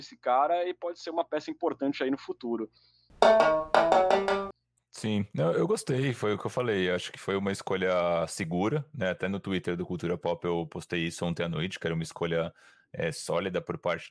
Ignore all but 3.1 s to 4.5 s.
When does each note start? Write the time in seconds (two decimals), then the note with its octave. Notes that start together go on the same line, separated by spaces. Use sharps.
3.22 A3
3.40 D#3
3.74 E3
3.92 F#3
4.10 G3
4.28 G3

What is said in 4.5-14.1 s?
Sim, não, eu gostei, foi o que eu falei. Acho que foi uma escolha segura, né? Até no Twitter do Cultura Pop eu postei isso ontem à noite, que era uma escolha é, sólida por parte